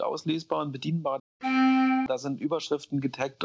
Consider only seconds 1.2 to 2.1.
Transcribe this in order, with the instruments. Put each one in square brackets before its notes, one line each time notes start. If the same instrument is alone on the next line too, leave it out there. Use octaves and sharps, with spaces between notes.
[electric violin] C4 [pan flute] G5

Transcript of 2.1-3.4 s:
Da sind Überschriften getaggt